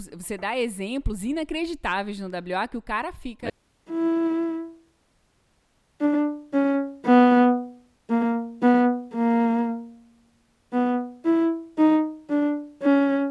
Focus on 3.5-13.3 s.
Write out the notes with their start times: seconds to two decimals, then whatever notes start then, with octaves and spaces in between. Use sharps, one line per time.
3.91 E4
6.01 D4
6.53 C#4
7.05 B3
8.10 A#3
8.62 B3
9.15 A#3
10.73 B3
11.25 E4
11.78 D#4
12.30 D4
12.82 C#4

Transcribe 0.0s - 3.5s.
Você dá exemplos inacreditáveis no WA que o cara fica.